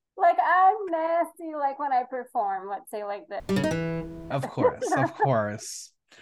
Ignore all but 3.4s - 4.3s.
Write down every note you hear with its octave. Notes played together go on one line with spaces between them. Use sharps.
G3
C#3
D#4
E3